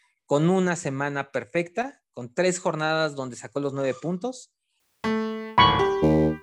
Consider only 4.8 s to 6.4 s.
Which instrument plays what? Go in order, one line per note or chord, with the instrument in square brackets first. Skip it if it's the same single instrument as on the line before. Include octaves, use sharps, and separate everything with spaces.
[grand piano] A3
[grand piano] D1 G#1 [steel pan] B5 C#6
[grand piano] G4
[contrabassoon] D#2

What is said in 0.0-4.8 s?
con una semana perfecta, con tres jornadas donde sacó los nueve puntos.